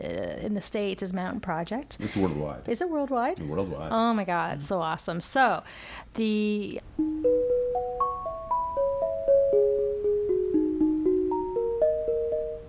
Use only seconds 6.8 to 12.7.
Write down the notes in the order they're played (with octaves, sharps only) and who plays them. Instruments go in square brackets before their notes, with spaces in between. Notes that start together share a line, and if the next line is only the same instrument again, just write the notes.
[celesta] D#4
B4
B4
F#5
C#6
E5
B5
C#5
E5
C#5
G#4
G#4
G#4
F#4
D#4
D#4
F#4
A#5
A#4
D#5
A#4
D#5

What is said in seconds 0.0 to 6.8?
uh, in the states, is Mountain Project. it's worldwide. Is it worldwide? worldwide. Oh my God, it's so awesome. So, the